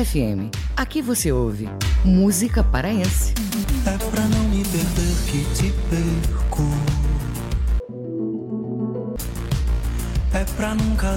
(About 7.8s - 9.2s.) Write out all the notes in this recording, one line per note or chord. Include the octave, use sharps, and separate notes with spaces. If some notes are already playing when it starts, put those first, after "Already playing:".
Already playing: B4
B2
E4
A3
B2
A3
B2
A3
G#3 B4